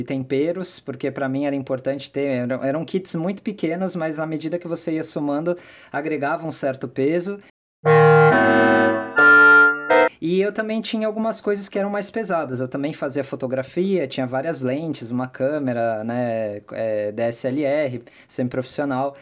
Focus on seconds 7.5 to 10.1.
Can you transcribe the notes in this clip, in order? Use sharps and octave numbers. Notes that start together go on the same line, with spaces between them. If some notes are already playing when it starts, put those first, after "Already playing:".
A#2 D#3
F#2 A2 A3 B3 C4
D3 A5 F6
B3 D#4 A#4 C5 E5